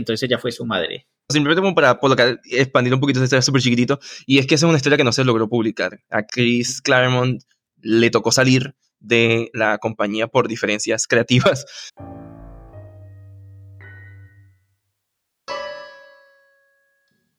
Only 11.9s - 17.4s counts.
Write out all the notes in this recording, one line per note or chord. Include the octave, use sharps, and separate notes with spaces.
A1 D5 G5
F#1
G2 D#5
F#6 A#6 B6
C#5 D5 B5 E6